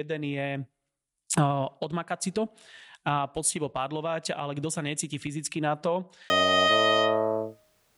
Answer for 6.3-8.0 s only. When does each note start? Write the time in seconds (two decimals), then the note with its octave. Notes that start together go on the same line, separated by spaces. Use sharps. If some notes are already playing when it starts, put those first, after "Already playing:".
Already playing: F#2 D#5
6.69 A2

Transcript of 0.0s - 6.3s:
Jeden je odmakať si to a poctivo pádlovať, ale kto sa necíti fyzicky na to,